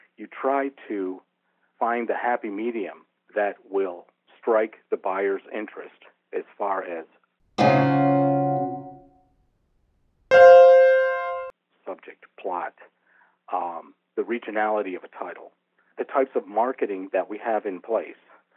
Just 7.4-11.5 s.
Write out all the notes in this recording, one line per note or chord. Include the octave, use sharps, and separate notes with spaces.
C#3 F#3 C#4 F4 F#4 C5
C5 F5